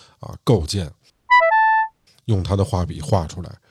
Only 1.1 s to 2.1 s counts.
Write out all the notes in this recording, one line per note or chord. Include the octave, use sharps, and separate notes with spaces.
B5
E5
A5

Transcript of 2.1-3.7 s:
用他的画笔画出来，